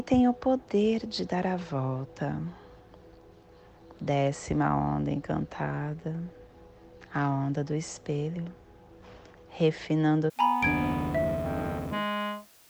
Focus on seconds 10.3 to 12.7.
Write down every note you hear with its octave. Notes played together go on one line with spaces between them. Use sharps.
B3 G#5 A#5 B5
F#1 D#2 D4 G#6 D7
E5
F2
G#3